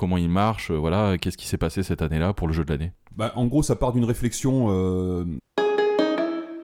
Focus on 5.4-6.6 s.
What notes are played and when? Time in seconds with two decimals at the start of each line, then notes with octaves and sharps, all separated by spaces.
5.58 G#4
5.78 G#4
5.99 D#4
6.18 E4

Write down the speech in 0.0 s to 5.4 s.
Comment il marche? Voilà, qu'est-ce qui s'est passé cette année-là pour le jeu de l'année? Bah, en gros, ça part d'une réflexion, euh,